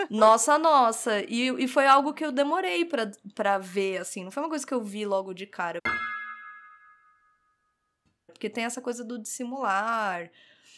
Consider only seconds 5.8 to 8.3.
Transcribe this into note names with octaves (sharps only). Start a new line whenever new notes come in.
D#6 E6 F#6 G#6 C7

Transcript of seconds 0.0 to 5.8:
Nossa, nossa. E, e foi algo que eu demorei para ver, assim. Não foi uma coisa que eu vi logo de cara.